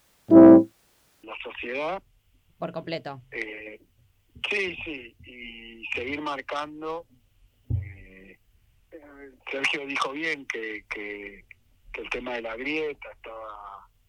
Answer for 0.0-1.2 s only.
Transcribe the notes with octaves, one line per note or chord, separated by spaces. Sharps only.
A2 G3 C4 E4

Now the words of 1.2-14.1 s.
la sociedad. Por completo. Eh, Sí, sí, y seguir marcando. Eh, Sergio dijo bien que, que, el tema de la grieta estaba